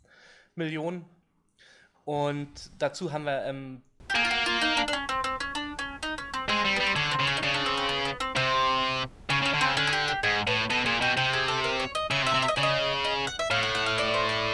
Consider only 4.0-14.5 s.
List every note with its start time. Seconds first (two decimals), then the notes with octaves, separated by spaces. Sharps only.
4.10 G4
4.15 A#3 G#4
4.25 F4
4.31 F#4
4.46 F4
4.61 D#4
4.77 D4
4.88 D4
4.93 C#4
5.09 C4
5.24 C4
5.40 C#4
5.55 D4
5.79 C#4
6.03 D#4
6.18 C#4
6.34 C4
6.49 G#3 C4
6.65 G3
6.76 G3 B3
6.87 C4
6.96 D3 C#4
7.11 C4
7.19 C#3
7.27 C#4
7.37 D#4
7.43 C#3 D4
7.54 D4
7.66 C4
7.77 C4
7.89 B3
8.05 B3
8.20 C4
8.36 C3 C4
9.30 C#3 C#4
9.42 C#3
9.45 C#4
9.54 D3
9.61 C#3 C4
9.77 D3 C#4
9.87 G#4
9.93 G4
10.08 G4
10.23 G#2 G#4
10.47 A2 B4
10.70 B2 A4
10.86 A#2 G#4
11.01 B2 G4
11.17 C3 G4
11.33 G#4
11.48 A4
11.64 A#4
11.80 C#5
11.95 D#5
12.11 C#3 E5
12.23 C3
12.26 E5
12.34 C3
12.42 E5
12.48 D#5
12.56 C#3 D5
12.63 D#5
13.04 D#5
13.27 F#5
13.39 E5
13.51 A2 F5
13.63 F#5
13.75 F#5
13.86 F5
13.98 D5
14.14 C5
14.29 D5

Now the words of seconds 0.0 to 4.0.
Millionen. Und dazu haben wir ähm,